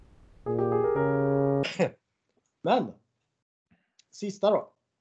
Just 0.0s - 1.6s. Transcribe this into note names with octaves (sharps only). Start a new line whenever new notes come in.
A#2 G#4
G4
G#4
A#4
C#3 A#4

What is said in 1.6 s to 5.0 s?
Men. Sista då.